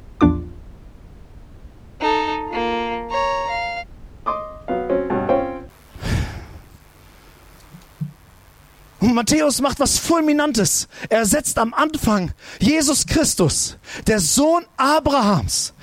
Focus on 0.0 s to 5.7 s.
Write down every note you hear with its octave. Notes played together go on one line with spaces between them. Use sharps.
A#1 E2 D4 F4 D6
D#4 A4
A#3 F4
C#5 A#5
F5
D#5 C6 D6 D#6
F#3 B3 F5
F#3 C4 C#4
G2 B2 C#4
C4 C#4 F4 C5 C#5 G5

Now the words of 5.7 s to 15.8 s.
Matthäus macht was Fulminantes. Er setzt am Anfang Jesus Christus, der Sohn Abrahams.